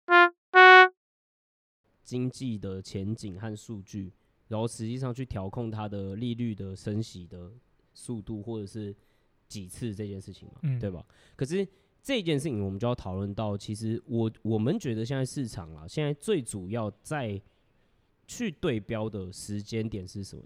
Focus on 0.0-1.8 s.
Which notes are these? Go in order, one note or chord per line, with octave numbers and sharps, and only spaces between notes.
F4
F#4